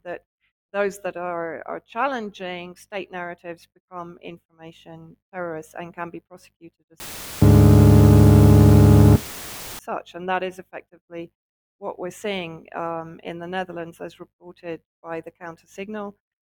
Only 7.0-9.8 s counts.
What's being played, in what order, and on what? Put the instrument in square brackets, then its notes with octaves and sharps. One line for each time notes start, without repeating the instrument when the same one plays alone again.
[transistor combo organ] D2 G#2